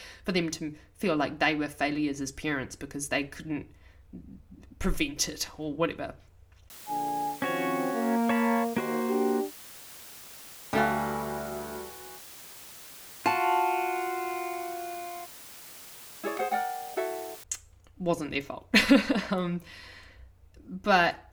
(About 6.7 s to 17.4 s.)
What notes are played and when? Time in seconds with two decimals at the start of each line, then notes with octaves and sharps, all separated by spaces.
6.88 A#1 D3 G#5
7.42 D#3 F3 C4 C#4 F#4 C#5
7.94 A#3
8.29 C#5 A5 B5
8.77 D#2 A#3 F#4 C5
9.08 D4 G4
10.73 D2 E3 G3 F#4 A4 F5
13.26 F4 F#4 A5
16.24 E4 G#4 C#5 D5
16.39 G#4 C5 F#5
16.51 A#4 D5 F#5 G5
16.97 E4 F#4 A4 E5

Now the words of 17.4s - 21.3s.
Wasn't their fault. um, but